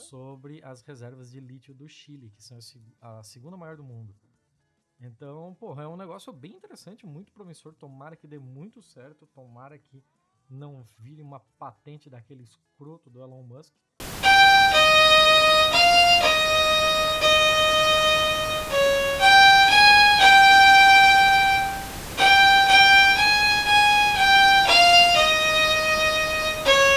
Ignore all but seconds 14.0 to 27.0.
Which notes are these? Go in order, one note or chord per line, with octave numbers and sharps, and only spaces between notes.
G5
D#5
F5
D#5
D#5
C#5
G5
G#5
G5
G5
G5
G#5
G#5
G5
F5
D#5
C#5